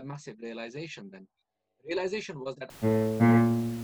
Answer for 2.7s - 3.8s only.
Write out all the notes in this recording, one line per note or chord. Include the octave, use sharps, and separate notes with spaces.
A2
A#2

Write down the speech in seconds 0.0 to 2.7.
massive realization then. Realization was that